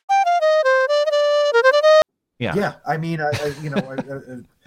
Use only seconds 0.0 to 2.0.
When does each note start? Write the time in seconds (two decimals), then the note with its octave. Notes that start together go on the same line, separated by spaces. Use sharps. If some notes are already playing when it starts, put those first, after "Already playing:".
0.09 G5
0.25 F5
0.41 D#5
0.64 C5
0.88 D5
1.06 D#5
1.11 D5
1.53 A#4
1.63 C5
1.72 D5
1.82 D#5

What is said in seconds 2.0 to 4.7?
Yeah. Yeah. I mean, I, I you know,